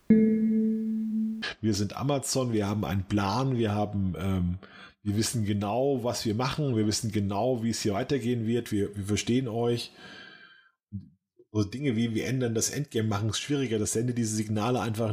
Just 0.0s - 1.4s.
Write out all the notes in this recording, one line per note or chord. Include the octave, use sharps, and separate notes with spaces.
A3